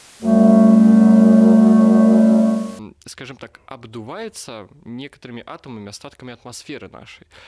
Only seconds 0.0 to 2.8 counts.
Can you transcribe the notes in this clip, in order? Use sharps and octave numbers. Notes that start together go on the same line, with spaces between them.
F#2 G3 A3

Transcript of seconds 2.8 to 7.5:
скажем так, обдувается некоторыми атомами, остатками атмосферы нашей,